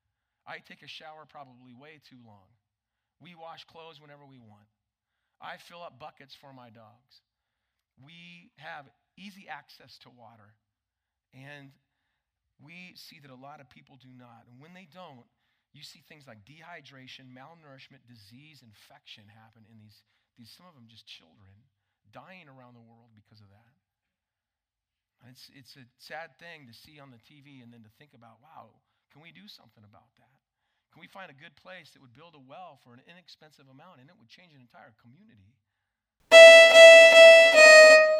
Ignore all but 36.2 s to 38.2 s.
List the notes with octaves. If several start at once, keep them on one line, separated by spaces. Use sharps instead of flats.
E5
E5
E5
D#5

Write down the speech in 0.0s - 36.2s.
I take a shower probably way too long. We wash clothes whenever we want. I fill up buckets for my dogs. We have easy access to water. And we see that a lot of people do not. And when they don't, you see things like dehydration, malnourishment, disease, infection happen in these, these some of them just children, dying around the world because of that. And it's, it's a sad thing to see on the TV and then to think about, wow, can we do something about that? Can we find a good place that would build a well for an inexpensive amount and it would change an entire community